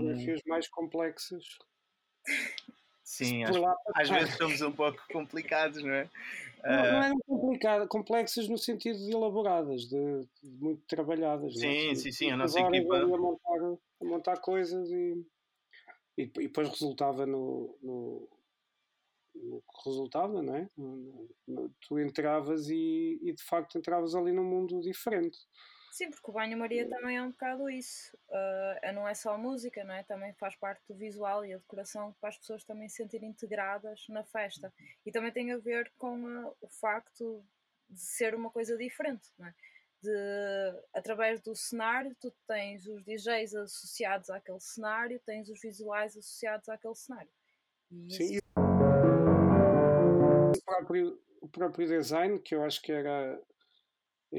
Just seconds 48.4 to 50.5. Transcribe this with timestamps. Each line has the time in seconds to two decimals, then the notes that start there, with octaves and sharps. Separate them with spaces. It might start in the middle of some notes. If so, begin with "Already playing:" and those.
48.57 F#1
48.80 C#3
49.03 E3
49.27 F#1
49.50 G2
49.73 D3
49.97 F3
50.20 D3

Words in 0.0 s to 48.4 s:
fotografias mais complexas. sim, Por às, vezes somos um pouco complicados, não é? Não, não eram complicadas, complexas no sentido de elaboradas, de, de muito trabalhadas. é? Sim, sim, sim, a nossa equipa- A montar, a montar coisas e, e, e depois resultava no, no, no que resultava, não é? No- tu entravas e, e de facto entravas ali num mundo diferente. Sim, porque o banho-maria também é um bocado isso. Ah, não é só a música, não é? Também faz parte do visual e a decoração para as pessoas também se sentirem integradas na festa. E também tem a ver com ah, o facto de ser uma coisa diferente, não é? De, através do cenário, tu tens os DJs associados àquele cenário, tens os visuais associados àquele cenário. E Sim, e